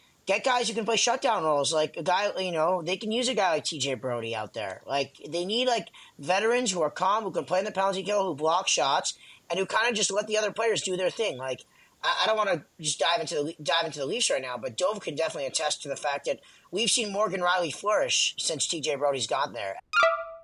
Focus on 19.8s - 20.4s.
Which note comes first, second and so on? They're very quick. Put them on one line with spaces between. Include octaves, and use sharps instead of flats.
D#6 F6 D6 E5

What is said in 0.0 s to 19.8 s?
get guys who can play shutdown roles. Like a guy you know they can use a guy like TJ Brodie out there. Like they need like veterans who are calm who can play in the penalty kill who block shots and who kind of just let the other players do their thing. Like I, I don't want to just dive into the dive into the Leafs right now but Dove can definitely attest to the fact that we've seen Morgan Rielly flourish since TJ Brodie's there.